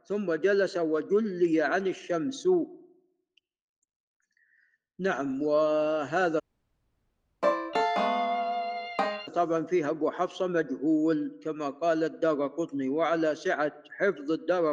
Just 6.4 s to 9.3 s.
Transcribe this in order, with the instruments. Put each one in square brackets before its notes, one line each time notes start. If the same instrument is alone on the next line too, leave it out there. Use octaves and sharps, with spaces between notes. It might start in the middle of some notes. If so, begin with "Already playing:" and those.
[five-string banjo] E4 C5 D5
[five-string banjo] A4 [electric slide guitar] F5
[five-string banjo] G#3 A3 B3
G#3 D#5 G5